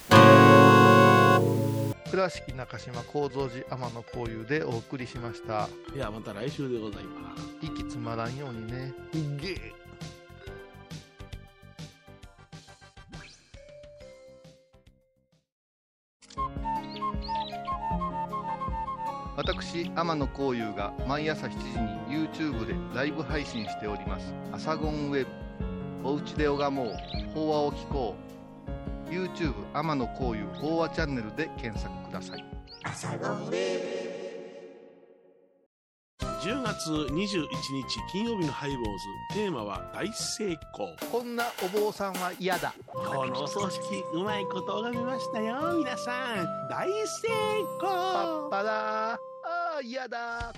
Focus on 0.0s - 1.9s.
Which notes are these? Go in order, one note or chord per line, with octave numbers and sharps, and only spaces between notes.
A2 C#3 F#3 A#3 C5 C#5 F#5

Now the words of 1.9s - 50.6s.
倉敷中島幸三寺天野幸雄でお送りしました。ではまた来週でございます。息つまらんようにね。ゲー 私天野幸雄が毎朝7時 に YouTube でライブ配信しております「アサゴンウェブ」「おうちで拝もう。法話を聞こう」YouTube 天野幸雄法話チャンネルで検索ください。10月21日 金曜日のハイボーズ。テーマは大成功。こんなお坊さんは嫌だ。このお葬式うまいこと拝みましたよ。皆さん。大成パッ功パだあー嫌だ。